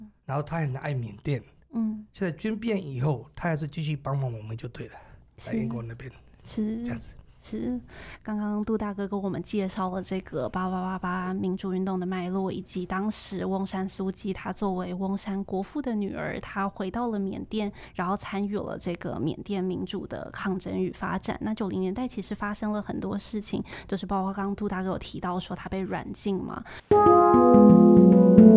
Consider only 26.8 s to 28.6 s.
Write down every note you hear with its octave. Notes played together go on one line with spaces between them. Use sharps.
G#4
F4
B3
G#3
F3
F#3
B4
A3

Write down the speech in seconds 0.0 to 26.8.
然后他很爱缅甸。嗯，现在军变以后，他还是继续帮忙我们就对了，在英国那边是这样子。是，刚刚杜大哥跟我们介绍了这个八八八八民主运动的脉络，以及当时翁山苏姬她作为翁山国父的女儿，她回到了缅甸，然后参与了这个缅甸民主的抗争与发展。那九零年代其实发生了很多事情，就是包括刚刚杜大哥有提到说他被软禁嘛，